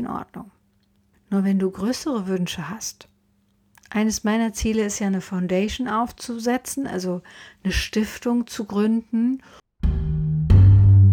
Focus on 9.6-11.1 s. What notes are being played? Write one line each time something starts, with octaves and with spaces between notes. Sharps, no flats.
D#2
G2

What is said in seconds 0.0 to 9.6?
in Ordnung. Nur wenn du größere Wünsche hast, eines meiner Ziele ist ja eine Foundation aufzusetzen, also eine Stiftung zu gründen.